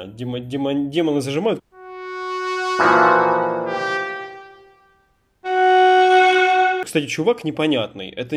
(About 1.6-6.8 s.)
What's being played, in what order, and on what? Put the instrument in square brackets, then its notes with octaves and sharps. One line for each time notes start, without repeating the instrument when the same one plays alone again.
[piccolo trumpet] F#4
[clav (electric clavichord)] A#2 E3 F3
[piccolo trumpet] G4
[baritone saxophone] F#4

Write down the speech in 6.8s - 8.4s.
Кстати, чувак непонятный. Это